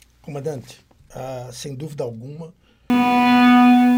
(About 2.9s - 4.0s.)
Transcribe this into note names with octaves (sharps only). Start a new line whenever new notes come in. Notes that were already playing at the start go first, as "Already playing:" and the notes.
Already playing: B3